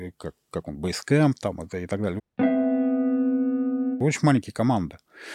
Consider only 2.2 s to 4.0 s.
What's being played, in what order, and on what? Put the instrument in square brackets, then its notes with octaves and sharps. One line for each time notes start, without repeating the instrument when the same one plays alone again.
[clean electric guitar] B3 C4 E5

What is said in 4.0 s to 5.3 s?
Очень маленькие команды.